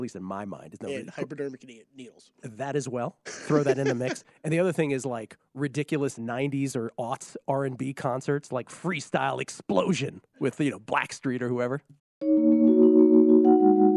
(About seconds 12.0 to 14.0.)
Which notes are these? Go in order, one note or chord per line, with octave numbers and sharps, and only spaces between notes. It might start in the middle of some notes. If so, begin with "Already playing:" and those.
D#4 C#5
A#3
A#3
F#4
D#4
A#3
A#3
F#4
D#4 F#5
G#3
G#3